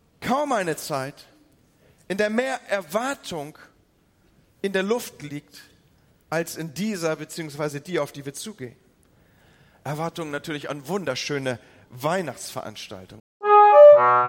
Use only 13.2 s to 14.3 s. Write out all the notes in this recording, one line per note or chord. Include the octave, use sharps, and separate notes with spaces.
G#4
D5
B2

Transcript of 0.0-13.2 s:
kaum eine Zeit, in der mehr Erwartung in der Luft liegt, als in dieser beziehungsweise die, auf die wir zugehen. Erwartungen natürlich an wunderschöne Weihnachtsveranstaltung.